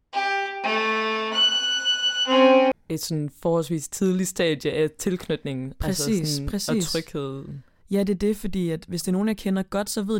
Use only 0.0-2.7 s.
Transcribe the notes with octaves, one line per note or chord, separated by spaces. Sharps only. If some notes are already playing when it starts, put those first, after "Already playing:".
G4
A3
F#6
C4 C#4